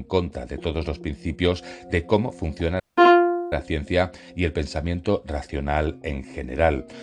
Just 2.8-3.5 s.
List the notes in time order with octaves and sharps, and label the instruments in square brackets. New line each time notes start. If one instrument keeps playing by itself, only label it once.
[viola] F4